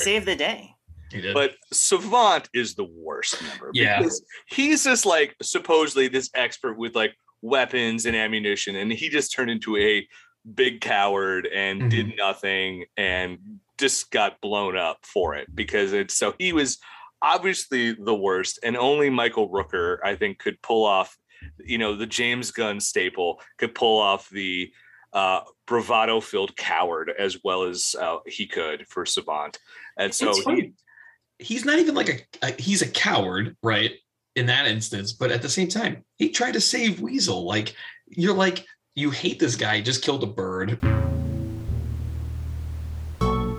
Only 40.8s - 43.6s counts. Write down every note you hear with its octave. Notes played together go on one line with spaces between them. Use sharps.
E2 A2 C#3 C4
D#2 A#2
A#1 B2 F#3 A#3 A4 C#6